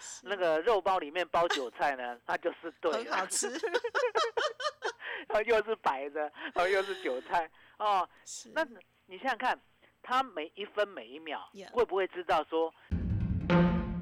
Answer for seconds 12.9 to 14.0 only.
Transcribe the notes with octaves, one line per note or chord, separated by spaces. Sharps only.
F2
F#2
G#2
F#2
F2
D3
F3
F#3
A3
G#3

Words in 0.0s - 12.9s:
那个肉包里面包韭菜呢，那就是对了，很好吃，又是白的，然后，又是韭菜。哦。是。那你想想看，他每一分每一秒会不会知道说